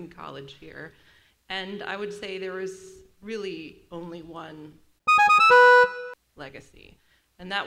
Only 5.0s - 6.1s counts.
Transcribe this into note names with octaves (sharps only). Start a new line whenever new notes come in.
D#6
G#5
D#6
E6
B4